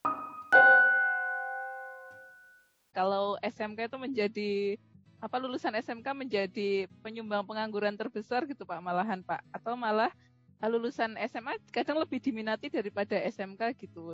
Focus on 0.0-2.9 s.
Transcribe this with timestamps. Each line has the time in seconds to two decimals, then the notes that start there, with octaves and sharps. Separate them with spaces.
0.05 D#6
0.52 C5 F#5 G5 F#6